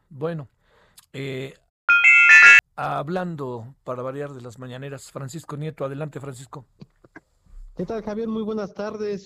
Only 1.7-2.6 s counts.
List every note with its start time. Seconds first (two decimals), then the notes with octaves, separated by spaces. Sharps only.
1.89 F6 D#7
2.04 C7 C#7 E7
2.29 A6 B6 C#7 D#7 E7
2.42 F6 G#6 A#6 C#7 E7 F7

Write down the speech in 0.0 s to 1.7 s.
Bueno, eh,